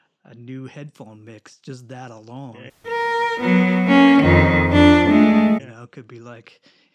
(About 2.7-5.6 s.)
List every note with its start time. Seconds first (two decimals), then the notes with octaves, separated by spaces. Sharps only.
2.87 A#4
3.41 F#3 B3
3.86 A#3 C#4
4.22 F2 D#3
4.72 F2 D4
5.09 G#3 A3